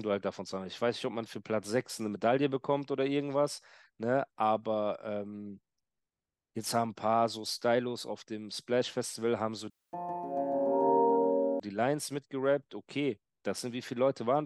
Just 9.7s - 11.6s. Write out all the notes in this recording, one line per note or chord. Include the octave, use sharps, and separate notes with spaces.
F3
F3
C#3
C#3
C3
A#3
D#3
G3
C#4
C#4